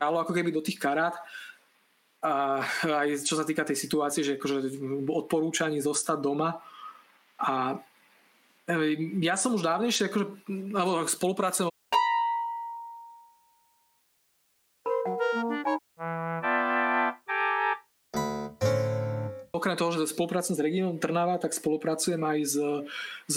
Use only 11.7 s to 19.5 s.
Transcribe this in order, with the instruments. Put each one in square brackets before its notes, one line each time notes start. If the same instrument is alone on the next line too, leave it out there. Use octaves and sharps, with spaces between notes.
[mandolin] A#5 B5
[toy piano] A#4 B5 [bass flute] C5
[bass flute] F#3 [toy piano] F#5
[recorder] A#4 [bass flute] B4
[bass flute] A#3
[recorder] D4
[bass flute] D#4 [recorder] C#5 [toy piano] G#5 B5
[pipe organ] E3
B3 F4 D5 E5 G5 A5
G4 A4 G5 G#5 A#5 D6
[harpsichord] D2 B5
[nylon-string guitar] A2 D3 [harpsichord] C4 C#4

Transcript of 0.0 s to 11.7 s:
hralo ako keby do tých karát a aj čo sa týka tej situácie, že akože odporúčaní zostať doma a ja som už dávnejšie, akože, alebo spolupracujem